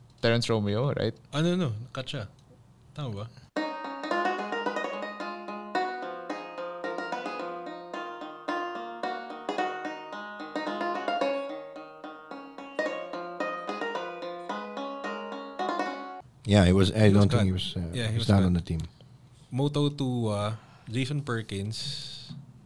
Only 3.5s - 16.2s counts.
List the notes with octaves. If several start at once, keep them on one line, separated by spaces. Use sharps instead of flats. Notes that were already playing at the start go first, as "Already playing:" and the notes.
C#4 D#4
C#4
D#4
G#3 F4
F#4
G#3 G#4
A#4
G#3 B4
D#5
C#5
G#3
D#5
G#3 F4
G#3
B3 F#4
F3
D#4 G#4
F3
F3 A#4
A#4
B3 B4
G#4
F3
D#4
D#3 F4
D#3
D#3 F4
A#3
A#3 F#4
D#3
G#4
D#3 F#4
D#4
G#3
D#3
D#4
G#3 F4
F4
C#4 F#4
F5
C#4 C#5
D#3
D#3
D#3
C#4
C#4
D#5
F3 C#5
F3
F3 D#5
G#3 G#4
A#4
F3 B4
F3
G#3 B4
C#4
G#3 A#4
C#4
G#3 F#4
F4
F#4
C#4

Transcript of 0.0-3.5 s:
Terrence Romeo, right? Ano no? Cut siya. Tama ba?